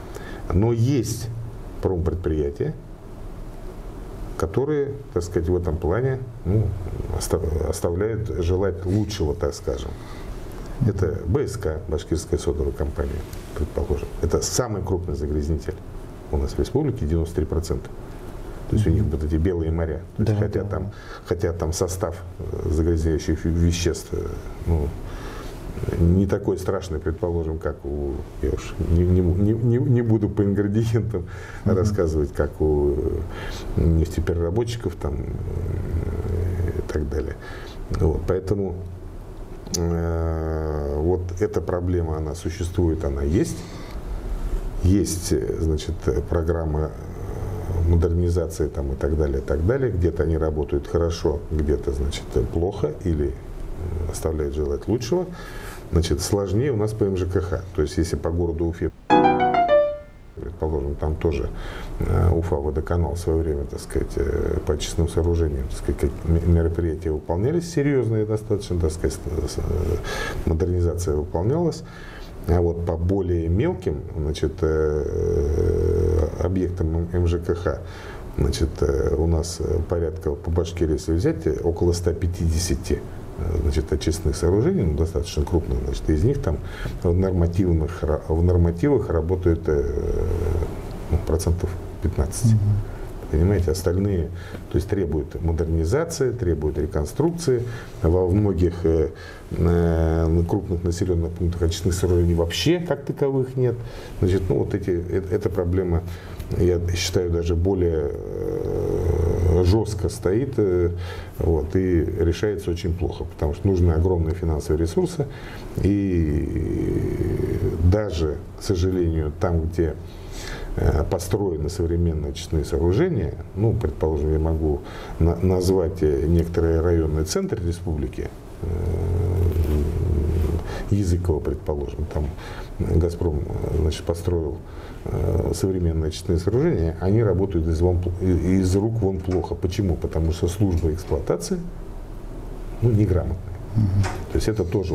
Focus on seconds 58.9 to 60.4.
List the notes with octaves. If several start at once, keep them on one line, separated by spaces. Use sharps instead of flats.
G2 D#3 F#3 B3 G#5
G5
F#5
F5
D5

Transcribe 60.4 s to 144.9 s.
предположим, там тоже э, Уфа водоканал в свое время, так сказать, э, по очистным сооружениям, так сказать, мероприятия выполнялись серьезные достаточно, так сказать, э, модернизация выполнялась. А вот по более мелким значит, объектам МЖКХ значит, у нас порядка по Башкирии, если взять, около 150 значит, очистных сооружений, ну, достаточно крупных, значит, из них там в нормативных, в нормативах работает э, ну, процентов 15. Угу. Понимаете, остальные, то есть требуют модернизации, требуют реконструкции. Во многих э, э, крупных населенных пунктах очистных сооружений вообще как таковых нет. Значит, ну вот эти, э, эта проблема, я считаю, даже более э, жестко стоит э, вот, и решается очень плохо, потому что нужны огромные финансовые ресурсы. И даже, к сожалению, там, где Э, построены современные очистные сооружения, ну, предположим, я могу на назвать э, некоторые районные центры республики, Языково, предположим, там Газпром значит, построил современные очистные сооружения, они работают из, вон, из рук вон плохо. Почему? Потому что служба эксплуатации ну, неграмотная. То есть это тоже